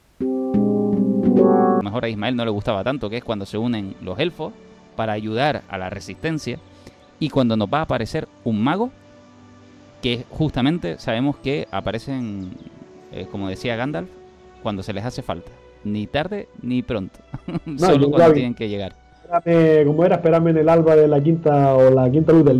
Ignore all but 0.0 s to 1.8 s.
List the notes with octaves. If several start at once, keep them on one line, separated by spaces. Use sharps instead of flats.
C4 G4
A#2 G#3 D4
G3 C4
G3 B3 C#4 F#4
A3 F#4 G4 A4 C#5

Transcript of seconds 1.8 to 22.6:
mejor a Ismael no le gustaba tanto, que es cuando se unen los elfos para ayudar a la resistencia y cuando nos va a aparecer un mago que justamente sabemos que aparecen, eh, como decía Gandalf, cuando se les hace falta. Ni tarde ni pronto. Solo cuando Gaby. tienen que llegar. Espérame, como era, espérame en el alba de la quinta o la quinta luz del